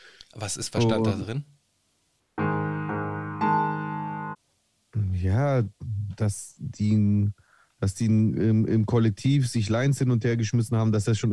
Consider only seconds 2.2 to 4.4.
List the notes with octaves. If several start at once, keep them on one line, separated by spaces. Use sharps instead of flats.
G#2 D#3 G#3
G#2 D#3 G#3
D#3 G#3 A5